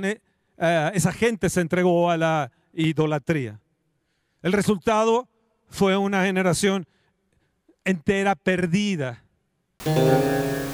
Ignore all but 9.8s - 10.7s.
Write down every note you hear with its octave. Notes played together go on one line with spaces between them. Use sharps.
D#3
C3
C#3